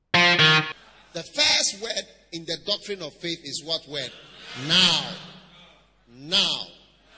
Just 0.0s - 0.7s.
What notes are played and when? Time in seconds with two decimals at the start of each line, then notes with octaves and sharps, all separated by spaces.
0.15 F3
0.39 D#3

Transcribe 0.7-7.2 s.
The first word in the doctrine of faith is what word? Now. Now.